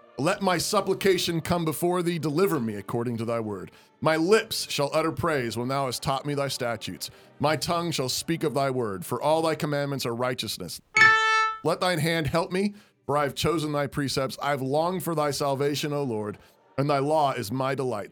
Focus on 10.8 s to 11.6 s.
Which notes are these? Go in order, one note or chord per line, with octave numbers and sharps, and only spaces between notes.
A4 A6 C#7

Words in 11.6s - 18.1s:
Let thine hand help me, for I have chosen thy precepts. I have longed for thy salvation, O Lord, and thy law is my delight.